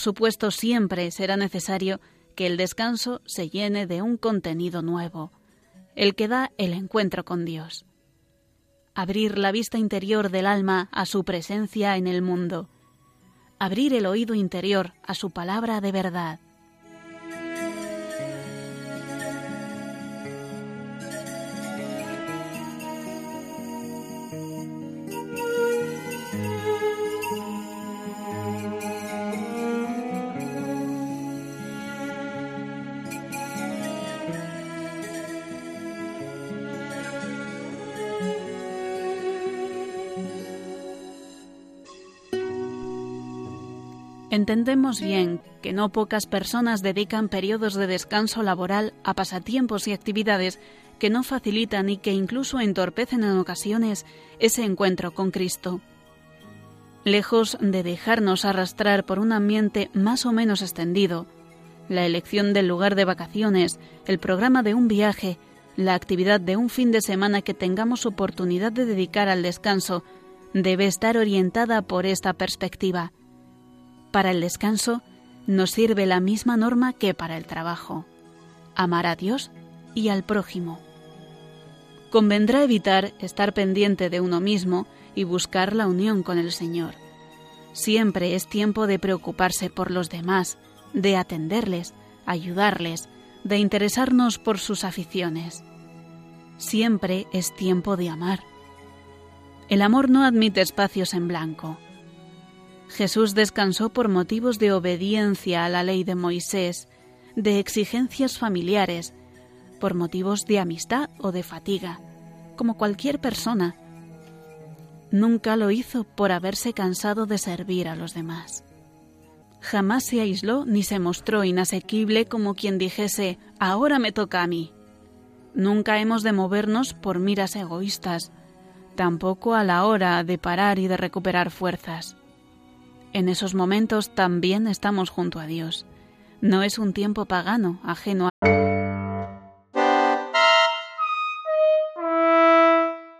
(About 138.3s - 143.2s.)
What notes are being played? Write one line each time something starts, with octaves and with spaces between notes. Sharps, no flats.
G2 A4 C#7
B3 D4 G4 C5
E5 A#5 C6 F6
D#6
D#5
E4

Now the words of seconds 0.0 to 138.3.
supuesto siempre será necesario que el descanso se llene de un contenido nuevo, el que da el encuentro con Dios. Abrir la vista interior del alma a su presencia en el mundo. Abrir el oído interior a su palabra de verdad Entendemos bien que no pocas personas dedican periodos de descanso laboral a pasatiempos y actividades que no facilitan y que incluso entorpecen en ocasiones ese encuentro con Cristo. Lejos de dejarnos arrastrar por un ambiente más o menos extendido, la elección del lugar de vacaciones, el programa de un viaje, la actividad de un fin de semana que tengamos oportunidad de dedicar al descanso, debe estar orientada por esta perspectiva para el descanso nos sirve la misma norma que para el trabajo, amar a Dios y al prójimo. Convendrá evitar estar pendiente de uno mismo y buscar la unión con el Señor. Siempre es tiempo de preocuparse por los demás, de atenderles, ayudarles, de interesarnos por sus aficiones. Siempre es tiempo de amar. El amor no admite espacios en blanco. Jesús descansó por motivos de obediencia a la ley de Moisés, de exigencias familiares, por motivos de amistad o de fatiga, como cualquier persona. Nunca lo hizo por haberse cansado de servir a los demás. Jamás se aisló ni se mostró inasequible como quien dijese, ahora me toca a mí. Nunca hemos de movernos por miras egoístas, tampoco a la hora de parar y de recuperar fuerzas. En esos momentos también estamos junto a Dios. No es un tiempo pagano, ajeno